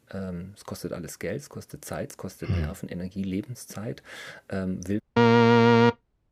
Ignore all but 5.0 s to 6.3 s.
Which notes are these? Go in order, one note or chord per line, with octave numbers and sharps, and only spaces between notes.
A#2 A#3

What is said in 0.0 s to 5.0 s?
Ähm, es kostet alles Geld, es kostet Zeit, es kostet hm. Nerven, Energie, Lebenszeit. Ähm, will